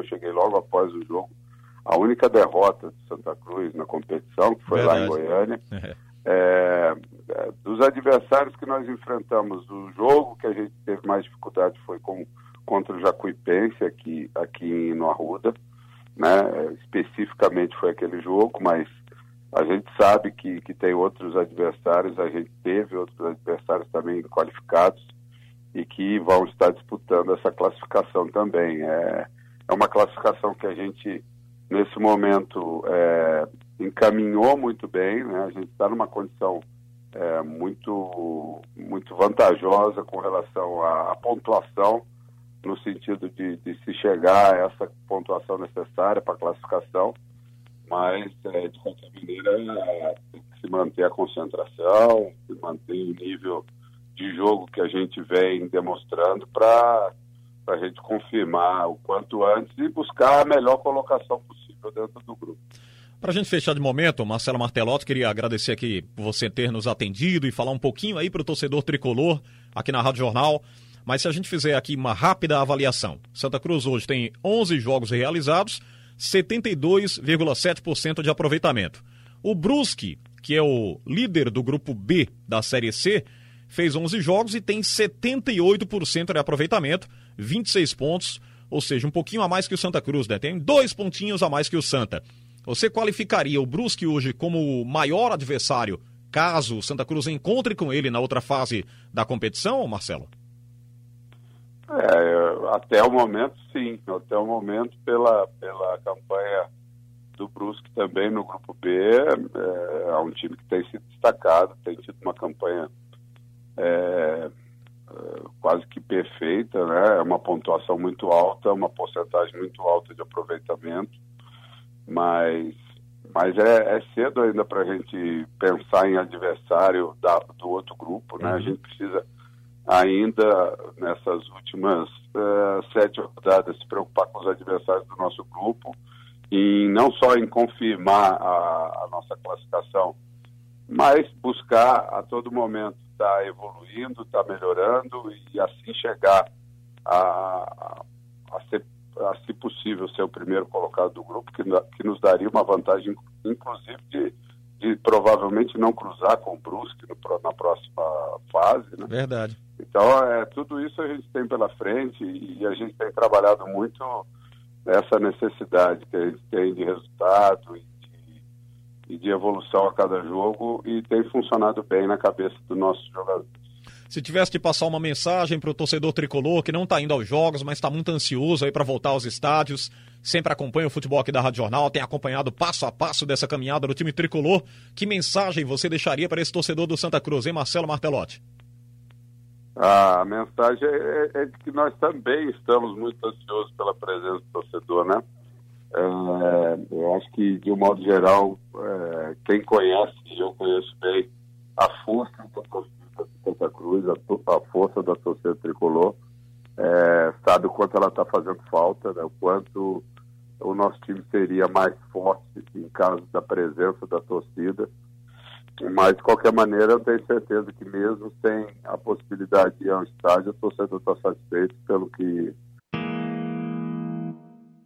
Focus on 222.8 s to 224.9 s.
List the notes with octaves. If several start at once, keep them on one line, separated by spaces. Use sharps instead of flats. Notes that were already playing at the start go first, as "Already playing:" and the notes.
E3 G#3 A#3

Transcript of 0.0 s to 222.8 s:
eu cheguei logo após o jogo a única derrota de Santa Cruz na competição, que foi Verdade. lá em Goiânia. É, é, dos adversários que nós enfrentamos, o jogo que a gente teve mais dificuldade foi com, contra o Jacuipense aqui, aqui no Arruda. Né? Especificamente foi aquele jogo, mas a gente sabe que, que tem outros adversários, a gente teve outros adversários também qualificados e que vão estar disputando essa classificação também. É, é uma classificação que a gente nesse momento é, encaminhou muito bem, né? a gente está numa condição é, muito, muito vantajosa com relação à, à pontuação, no sentido de, de, se chegar a essa pontuação necessária para classificação, mas é, de qualquer maneira tem que se manter a concentração, se manter o nível de jogo que a gente vem demonstrando para a gente confirmar o quanto antes e buscar a melhor colocação possível dentro do grupo. Para a gente fechar de momento, Marcelo Martelotto, queria agradecer aqui por você ter nos atendido e falar um pouquinho aí para o torcedor tricolor aqui na Rádio Jornal. Mas se a gente fizer aqui uma rápida avaliação, Santa Cruz hoje tem 11 jogos realizados, 72,7% de aproveitamento. O Brusque, que é o líder do grupo B da Série C, fez 11 jogos e tem 78% de aproveitamento, 26 pontos, ou seja, um pouquinho a mais que o Santa Cruz, né? Tem dois pontinhos a mais que o Santa. Você qualificaria o Brusque hoje como o maior adversário, caso o Santa Cruz encontre com ele na outra fase da competição, Marcelo? É, até o momento, sim. Até o momento, pela, pela campanha do Brusque também no Grupo B, é, é um time que tem sido destacado, tem tido uma campanha é, é, quase que perfeita, né? É uma pontuação muito alta, uma porcentagem muito alta de aproveitamento, mas mas é, é cedo ainda para a gente pensar em adversário da, do outro grupo, né? Uhum. A gente precisa ainda nessas últimas uh, sete rodadas se preocupar com os adversários do nosso grupo e não só em confirmar a, a nossa classificação, mas buscar a todo momento está evoluindo, está melhorando e assim chegar a, a, a, ser a, se possível, ser o primeiro colocado do grupo, que, que nos daria uma vantagem, inclusive, de, de provavelmente não cruzar com o Brusque no, na próxima fase. Né? Verdade. Então, é, tudo isso a gente tem pela frente e, a gente tem trabalhado muito nessa necessidade que a gente tem de resultado e de, e de evolução a cada jogo e tem funcionado bem na cabeça do nosso jogador. Se tivesse de passar uma mensagem para o torcedor tricolor que não está indo aos jogos, mas está muito ansioso aí para voltar aos estádios, sempre acompanha o futebol aqui da Rádio Jornal, tem acompanhado passo a passo dessa caminhada do time tricolor, que mensagem você deixaria para esse torcedor do Santa Cruz, hein, Marcelo Martelotti? A mensagem é, é, de que nós também estamos muito ansiosos pela presença do torcedor, né? É, eu acho que, de um modo geral, é, quem conhece, eu conheço bem, a força da Santa Cruz, a, a força da torcida tricolor, é, sabe o quanto ela está fazendo falta, né, o quanto o nosso time seria mais forte em caso da presença da torcida. Mas, de qualquer maneira, eu tenho certeza que mesmo sem a possibilidade de ir ao estádio, o torcedor está satisfeito pelo que